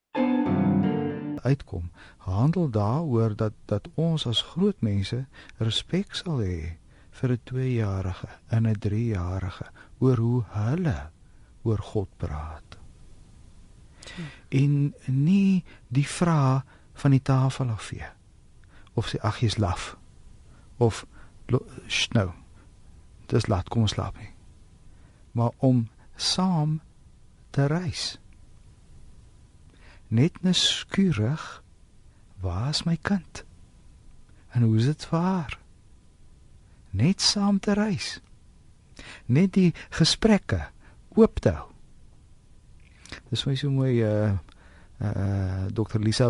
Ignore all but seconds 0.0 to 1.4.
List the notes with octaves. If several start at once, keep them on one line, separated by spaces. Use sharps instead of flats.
B3 D4 D#4 C5 G#5 A5
G2 C3 D#3 F3 F#3
D3 A#3
D4